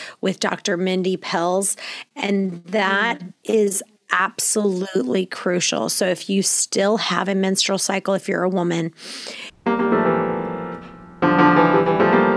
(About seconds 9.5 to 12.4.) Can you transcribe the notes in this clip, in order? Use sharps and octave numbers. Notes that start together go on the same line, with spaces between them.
G3 A#3
G3 A#3
F3 A3
E3 G3
D3 F3
D3 F3
E3
E3 G3
E3 G3
F3 A3
G3 A#3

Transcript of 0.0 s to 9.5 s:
with Dr. Mindy Pelz. And that is absolutely crucial. So if you still have a menstrual cycle, if you're a woman,